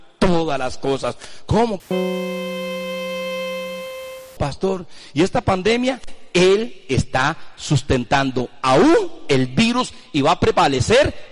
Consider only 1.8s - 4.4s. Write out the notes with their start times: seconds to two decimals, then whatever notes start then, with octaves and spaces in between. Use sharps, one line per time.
1.91 F#3 C5